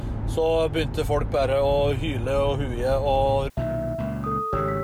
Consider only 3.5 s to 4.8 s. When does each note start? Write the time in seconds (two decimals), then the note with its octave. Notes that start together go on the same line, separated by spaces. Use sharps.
3.57 B1 A#2 D#3 E5
3.98 C#2 A#2
4.24 A4 D#6
4.53 G#1 G#2 C#3 G4 C#5 E6
4.68 B6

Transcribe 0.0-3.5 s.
så begynte folk bare å hyle og huie og